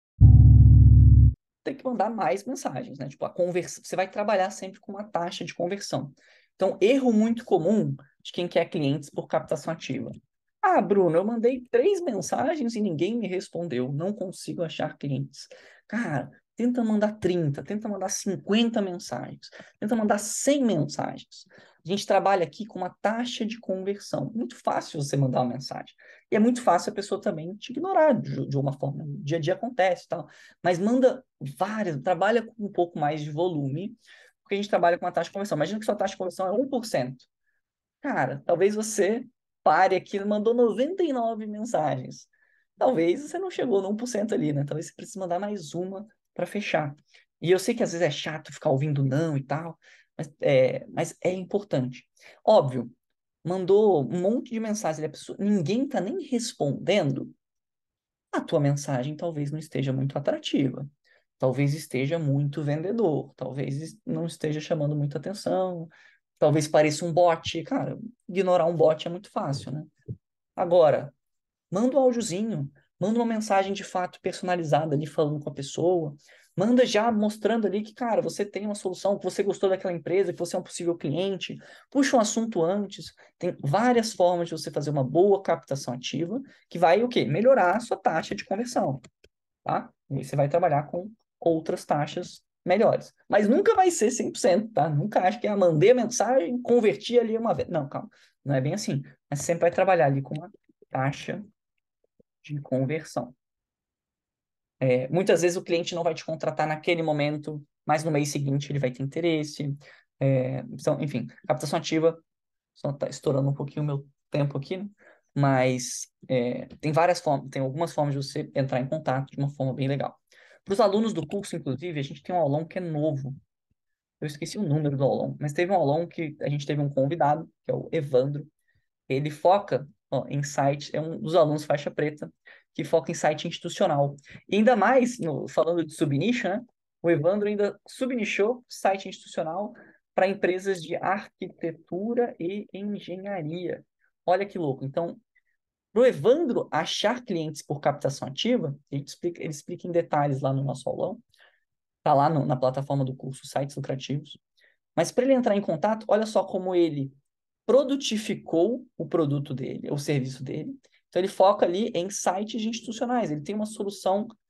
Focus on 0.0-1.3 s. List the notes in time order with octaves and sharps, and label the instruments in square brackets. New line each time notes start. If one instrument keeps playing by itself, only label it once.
[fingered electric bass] C#2 G#2 B2 D3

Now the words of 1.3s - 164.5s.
ter que mandar mais mensagens, né? Tipo, a conversa, você vai trabalhar sempre com uma taxa de conversão. Então, erro muito comum de quem quer clientes por captação ativa. Ah, Bruno, eu mandei três mensagens e ninguém me respondeu. Não consigo achar clientes. Cara, tenta mandar 30, tenta mandar 50 mensagens, tenta mandar 100 mensagens. A gente trabalha aqui com uma taxa de conversão. Muito fácil você mandar uma mensagem. E é muito fácil a pessoa também te ignorar de, de uma forma. O dia a dia acontece tal. Mas manda várias, trabalha com um pouco mais de volume, porque a gente trabalha com uma taxa de conversão. Imagina que sua taxa de conversão é 1%. Cara, talvez você pare aqui e mandou 99 mensagens. Talvez você não chegou no 1% ali, né? Talvez você precise mandar mais uma para fechar. E eu sei que às vezes é chato ficar ouvindo não e tal, mas é, mas é importante. Óbvio, mandou um monte de mensagem, a pessoa, ninguém está nem respondendo, a tua mensagem talvez não esteja muito atrativa. Talvez esteja muito vendedor, talvez não esteja chamando muita atenção, talvez pareça um bot. Cara, ignorar um bot é muito fácil, né? Agora, manda um áudiozinho, manda uma mensagem de fato personalizada ali falando com a pessoa, Manda já mostrando ali que, cara, você tem uma solução, que você gostou daquela empresa, que você é um possível cliente. Puxa um assunto antes. Tem várias formas de você fazer uma boa captação ativa, que vai o quê? Melhorar a sua taxa de conversão, tá? E você vai trabalhar com outras taxas melhores. Mas nunca vai ser 100%, tá? Nunca acho que é mandei a mensagem, converti ali uma vez. Não, calma. Não é bem assim. Mas sempre vai trabalhar ali com uma taxa de conversão. É, muitas vezes o cliente não vai te contratar naquele momento, mas no mês seguinte ele vai ter interesse. É, então, enfim, captação ativa, só está estourando um pouquinho o meu tempo aqui, né? mas é, tem várias formas, tem algumas formas de você entrar em contato de uma forma bem legal. Para os alunos do curso, inclusive, a gente tem um aulão que é novo. Eu esqueci o número do aulão, mas teve um aulão que a gente teve um convidado, que é o Evandro. Ele foca ó, site, é um dos alunos faixa preta, que foca em site institucional. E ainda mais, no, falando de subnicho, né? O Evandro ainda subnichou site institucional para empresas de arquitetura e engenharia. Olha que louco. Então, para o Evandro achar clientes por captação ativa, ele explica, ele explica em detalhes lá no nosso aulão, está lá no, na plataforma do curso Sites Lucrativos. Mas para ele entrar em contato, olha só como ele produtificou o produto dele, o serviço dele, então ele foca ali em sites institucionais, ele tem uma solução